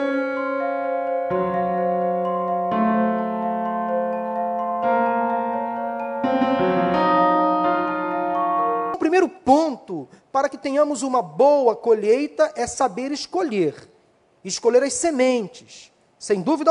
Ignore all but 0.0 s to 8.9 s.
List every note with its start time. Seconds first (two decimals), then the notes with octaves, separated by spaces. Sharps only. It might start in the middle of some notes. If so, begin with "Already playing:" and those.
Already playing: C#4 C5
0.13 C5
0.37 C6
0.60 F5
0.84 C5
1.07 C5
1.30 F#3 C6
1.54 F5
1.78 C5
2.01 C5
2.25 C6
2.48 F5
2.71 A3 C6
2.94 C5
3.18 A5
3.42 F5
3.65 C6
3.89 C5
4.13 A5
4.36 F5
4.59 C6
4.83 A#3 C5
5.06 A5
5.30 F5
5.53 C#5
5.76 C#5
6.00 A5
6.23 C4 F5
6.41 C4
6.47 C#5
6.59 F#3
6.70 C#5
6.76 F3
6.94 D#4 A5
7.17 F5
7.41 C#5
7.64 F4 C#5
7.88 A5
8.11 F5
8.35 C#6
8.58 A#4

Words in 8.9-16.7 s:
o primeiro ponto para que tenhamos uma boa colheita é saber escolher. Escolher as sementes, sem dúvida